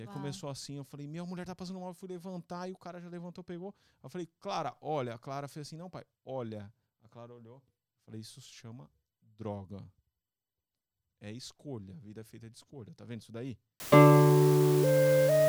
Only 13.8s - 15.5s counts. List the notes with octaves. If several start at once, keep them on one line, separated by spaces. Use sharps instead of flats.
D3 D4 F#4
C5
D#5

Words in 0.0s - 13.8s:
E aí uau. começou assim, eu falei, minha mulher tá passando mal, eu fui levantar, e o cara já levantou, pegou. Eu falei, Clara, olha, a Clara fez assim, não, pai, olha. Clara olhou, falei, isso se chama droga. É escolha, a vida é feita de escolha, tá vendo isso daí?